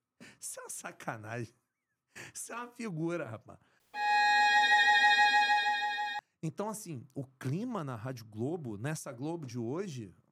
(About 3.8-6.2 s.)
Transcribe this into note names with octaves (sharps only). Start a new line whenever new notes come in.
G#5 A#6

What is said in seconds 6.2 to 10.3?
Então, assim, o clima na Rádio Globo, nessa Globo de hoje,